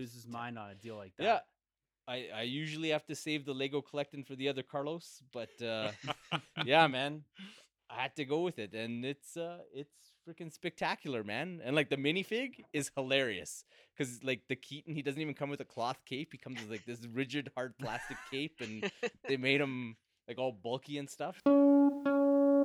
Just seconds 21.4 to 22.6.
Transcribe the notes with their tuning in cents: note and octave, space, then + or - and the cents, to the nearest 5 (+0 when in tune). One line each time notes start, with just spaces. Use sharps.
C#4 +30
C#4 +20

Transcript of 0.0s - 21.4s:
lose his mind on a deal like that. Yeah. I, I usually have to save the Lego collecting for the other Carlos, but uh, yeah, man, I had to go with it, and it's uh, it's freaking spectacular, man. And like the minifig is hilarious because like the Keaton, he doesn't even come with a cloth cape; he comes with like this rigid, hard plastic cape, and they made him like all bulky and stuff.